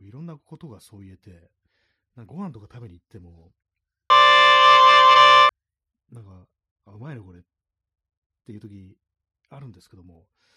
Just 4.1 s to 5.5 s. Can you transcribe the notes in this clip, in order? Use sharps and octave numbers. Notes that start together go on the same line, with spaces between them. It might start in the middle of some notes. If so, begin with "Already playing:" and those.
Already playing: C5 D5
C5 D5